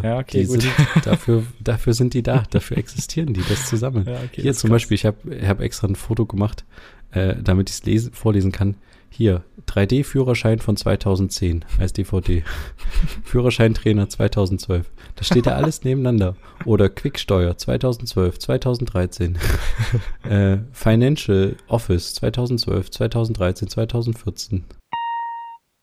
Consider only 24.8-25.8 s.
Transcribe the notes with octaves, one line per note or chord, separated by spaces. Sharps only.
A#5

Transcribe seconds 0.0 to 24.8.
Ja, okay, die gut. Sind, dafür, dafür sind die da, dafür existieren die, das zu sammeln. Ja, okay, Hier zum krass. Beispiel, ich habe hab extra ein Foto gemacht, äh, damit ich es vorlesen kann. Hier, 3D-Führerschein von 2010 als DVD. Führerscheintrainer 2012. Das steht da alles nebeneinander. Oder Quicksteuer 2012, 2013. äh, Financial Office 2012, 2013, 2014.